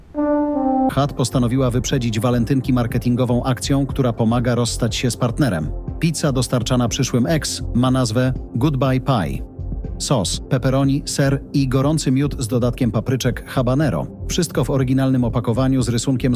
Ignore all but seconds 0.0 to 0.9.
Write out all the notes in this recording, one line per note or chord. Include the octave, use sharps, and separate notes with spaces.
D4
C4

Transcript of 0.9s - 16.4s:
Hut postanowiła wyprzedzić walentynki marketingową akcją, która pomaga rozstać się z partnerem. Pizza dostarczana przyszłym ex ma nazwę Goodbye Pie sos, pepperoni, ser i gorący miód z dodatkiem papryczek habanero. Wszystko w oryginalnym opakowaniu z rysunkiem